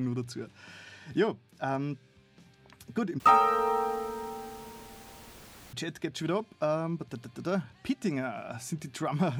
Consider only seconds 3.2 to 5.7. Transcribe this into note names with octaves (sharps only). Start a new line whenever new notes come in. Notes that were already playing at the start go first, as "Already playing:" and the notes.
A3 A#3 C#4 G5 A#5 D#6 E6